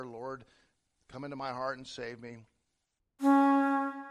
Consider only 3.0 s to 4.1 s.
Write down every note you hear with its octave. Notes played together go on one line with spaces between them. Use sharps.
C#4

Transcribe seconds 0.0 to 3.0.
Lord, come into my heart and save me.